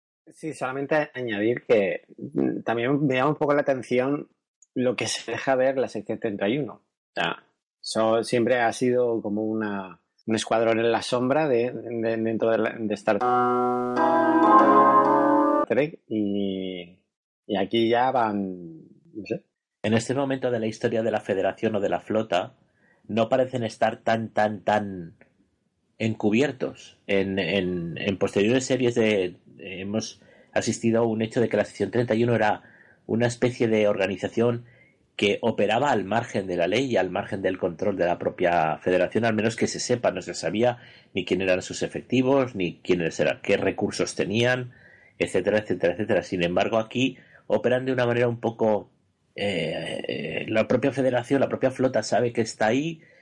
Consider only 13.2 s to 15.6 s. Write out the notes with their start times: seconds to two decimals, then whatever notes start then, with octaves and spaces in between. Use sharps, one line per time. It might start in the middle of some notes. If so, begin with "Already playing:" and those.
13.21 B2
13.96 E3 D#4 E4
14.43 G#3 C4
14.59 C#3
15.05 D4